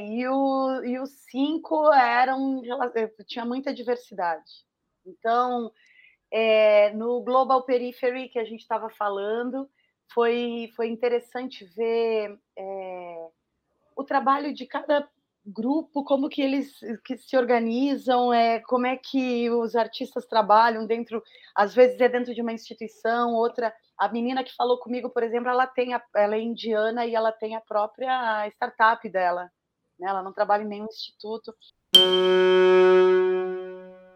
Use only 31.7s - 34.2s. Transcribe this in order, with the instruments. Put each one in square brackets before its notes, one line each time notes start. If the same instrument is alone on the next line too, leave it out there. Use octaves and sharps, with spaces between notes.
[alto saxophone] F#3 [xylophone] G7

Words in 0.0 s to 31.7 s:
E, o, e os cinco eram. tinha muita diversidade. Então, é, no Global Periphery que a gente estava falando, foi, foi interessante ver é, o trabalho de cada grupo, como que eles que se organizam, é, como é que os artistas trabalham dentro, às vezes é dentro de uma instituição, outra. A menina que falou comigo, por exemplo, ela tem a, ela é indiana e ela tem a própria startup dela. Né? Ela não trabalha em nenhum instituto,